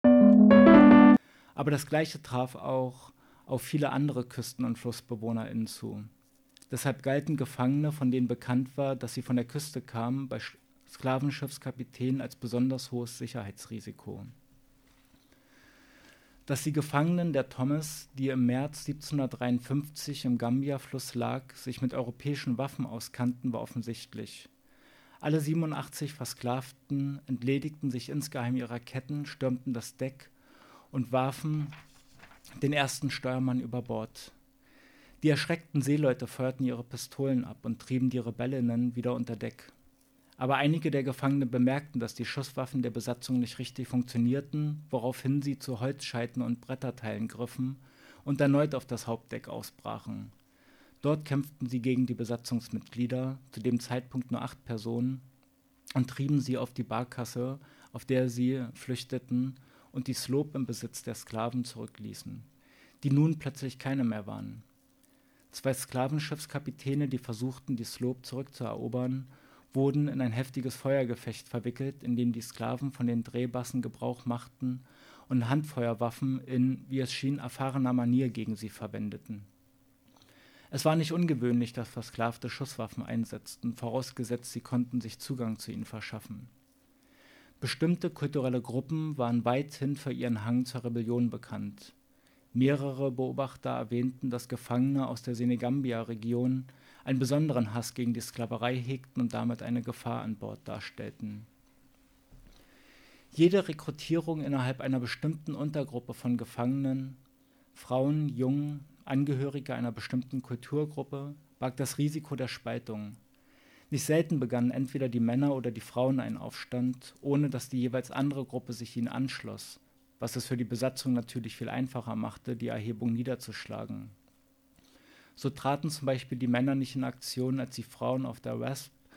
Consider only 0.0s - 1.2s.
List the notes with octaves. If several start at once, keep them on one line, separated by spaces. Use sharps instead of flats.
B3 D5
G#3
G#3
C#5
B3
E4
B3 D4
B3 D4